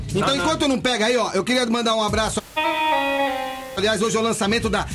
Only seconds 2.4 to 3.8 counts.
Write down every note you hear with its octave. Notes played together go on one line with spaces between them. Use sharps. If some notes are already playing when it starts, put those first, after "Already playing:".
D#4
E4
D#4
C#4
C#4
C4